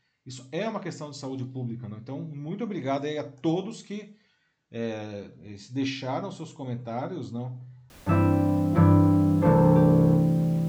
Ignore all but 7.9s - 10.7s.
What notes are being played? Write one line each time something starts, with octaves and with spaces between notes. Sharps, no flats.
G2 E3 G3 C4 E4 E5
G2 E3 G3 C4 E4
C2 C3 E3 A3 D4 C5
G4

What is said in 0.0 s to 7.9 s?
isso é uma questão de saúde pública. Né? Então, muito obrigado aí a todos que é, deixaram seus comentários, não?